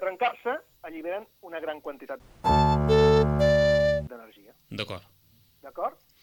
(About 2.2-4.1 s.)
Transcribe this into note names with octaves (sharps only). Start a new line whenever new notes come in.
D2 A5
A4
D5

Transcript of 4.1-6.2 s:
d'energia. D'acord. D'acord?